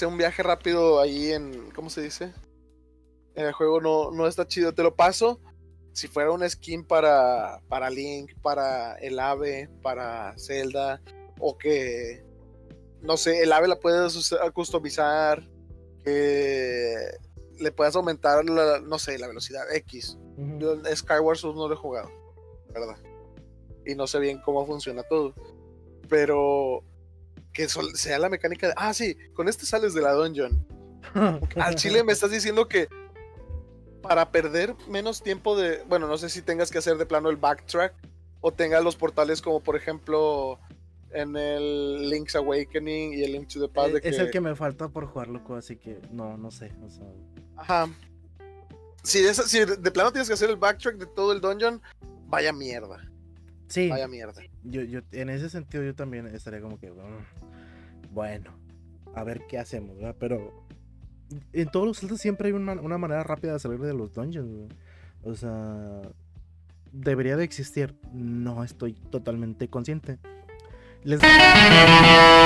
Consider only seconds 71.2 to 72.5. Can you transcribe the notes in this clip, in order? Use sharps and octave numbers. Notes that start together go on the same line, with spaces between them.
D#4
F#4
G#3
E3
E3
E3